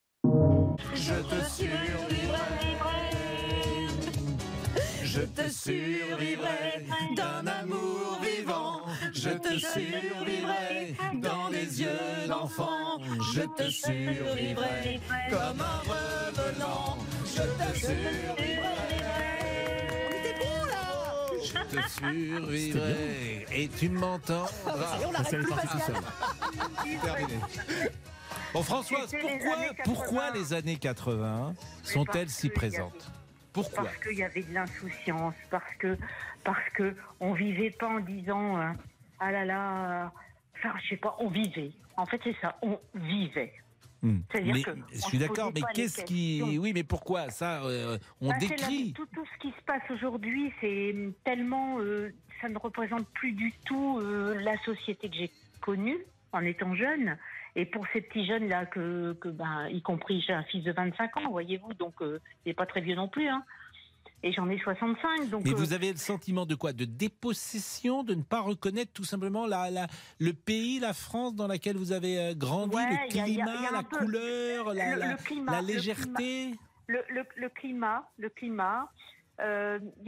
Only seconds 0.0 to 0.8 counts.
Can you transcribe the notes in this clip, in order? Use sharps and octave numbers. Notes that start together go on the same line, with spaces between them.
D#3
F#1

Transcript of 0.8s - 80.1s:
je te survivrai. Je te survivrai d'un amour vivant. Je te survivrai dans des yeux d'enfant. Je te survivrai comme un revenant. Je te survivrai. Je te survivrai. Et tu m'entends Ah, on plus, Pascal. Terminé. Bon, Françoise, les pourquoi, années 80. pourquoi les années 80 sont-elles si avait- présentes? Pourquoi? Parce qu'il y avait de l'insouciance, parce que parce que on vivait pas en disant euh, ah là là, enfin je sais pas, on vivait. En fait c'est ça, on vivait. Hmm. Mais que je suis d'accord, mais qu'est-ce qui. Oui, mais pourquoi? Ça, euh, on Bah, la- décrit. tout, tout ce qui se passe aujourd'hui, c'est tellement, euh, ça ne représente plus du tout euh, la société que j'ai connue en étant jeune. Et pour ces petits jeunes là, que, que ben, y compris j'ai un fils de 25 ans, voyez-vous, donc euh, il n'est pas très vieux non plus. Hein. Et j'en ai 65, donc. Mais euh, vous avez le sentiment de quoi? De dépossession, de ne pas reconnaître tout simplement la, la- le pays, la France dans laquelle vous avez euh, grandi, Ouais, le y a- y a- climat, a la peu- couleur, la, le- la- le climat, la le légèreté? le, climat, le climat, euh, il